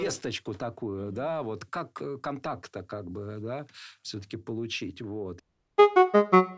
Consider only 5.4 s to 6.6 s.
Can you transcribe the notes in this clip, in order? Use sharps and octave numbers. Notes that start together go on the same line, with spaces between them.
G#4
F#4
G#3
F#3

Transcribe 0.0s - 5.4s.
Весточку такую, да, вот как э, контакта как бы, да, все-таки получить, вот.